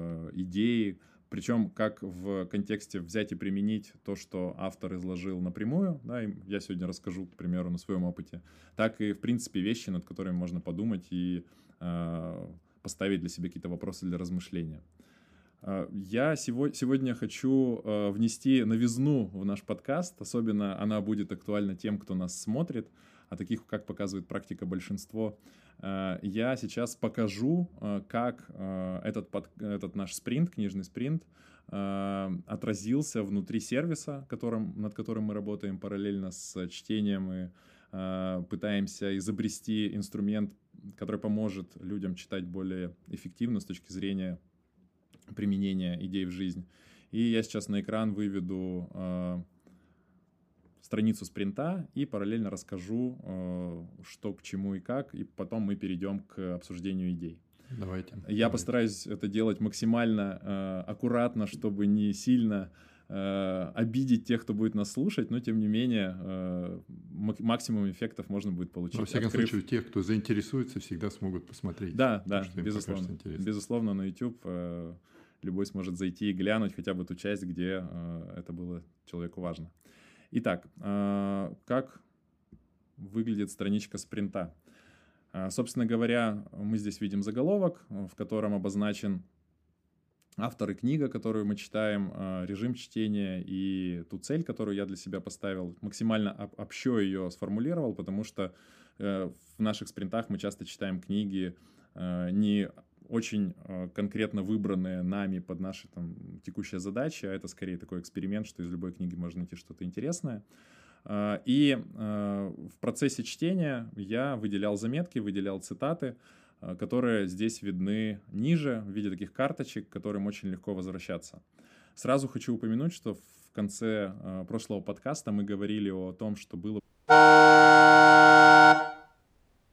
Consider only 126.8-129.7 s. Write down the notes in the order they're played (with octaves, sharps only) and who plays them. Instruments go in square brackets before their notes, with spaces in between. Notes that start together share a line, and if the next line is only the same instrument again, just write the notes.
[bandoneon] D#3 A#4 F#5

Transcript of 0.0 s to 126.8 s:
идеи, причем как в контексте взять и применить то, что автор изложил напрямую, да, и я сегодня расскажу, к примеру, на своем опыте, так и, в принципе, вещи, над которыми можно подумать и э, поставить для себя какие-то вопросы для размышления. Э, я сегодня хочу э, внести новизну в наш подкаст, особенно она будет актуальна тем, кто нас смотрит, а таких, как показывает практика, большинство. Э, я сейчас покажу, как этот, этот наш спринт, книжный спринт, отразился внутри сервиса, которым, над которым мы работаем параллельно с чтением и пытаемся изобрести инструмент, который поможет людям читать более эффективно с точки зрения применения идей в жизнь. И я сейчас на экран выведу э, страницу спринта и параллельно расскажу, э, что к чему и как, и потом мы перейдем к обсуждению идей. Давайте. Я давайте. постараюсь это делать максимально э, аккуратно, чтобы не сильно э, обидеть тех, кто будет нас слушать, но тем не менее э, максимум эффектов можно будет получить. Во всяком открыв... случае, тех, кто заинтересуется, всегда смогут посмотреть. Да, да, безусловно. Безусловно, на YouTube э, любой сможет зайти и глянуть хотя бы ту часть, где э, это было человеку важно. Итак, э, как выглядит страничка спринта? Э, собственно говоря, мы здесь видим заголовок, в котором обозначен автор и книга, которую мы читаем, э, режим чтения и ту цель, которую я для себя поставил, максимально общо ее сформулировал, потому что э, в наших спринтах мы часто читаем книги э, не очень конкретно выбранные нами под наши там текущие задачи, а это скорее такой эксперимент, что из любой книги можно найти что-то интересное. И в процессе чтения я выделял заметки, выделял цитаты, Э, которые здесь видны ниже в виде таких карточек, к которым очень легко возвращаться. Сразу хочу упомянуть, что в конце э, прошлого подкаста мы говорили о том, что было